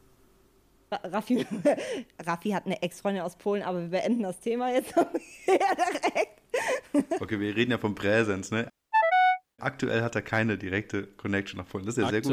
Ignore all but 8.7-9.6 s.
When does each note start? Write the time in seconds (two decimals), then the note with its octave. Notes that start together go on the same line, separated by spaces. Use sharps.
8.94 A5
9.02 E5
9.11 F#5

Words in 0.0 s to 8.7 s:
Raffi, Raffi hat eine Ex-Freundin aus Polen, aber wir beenden das Thema jetzt direkt. Okay, wir reden ja von Präsenz, ne?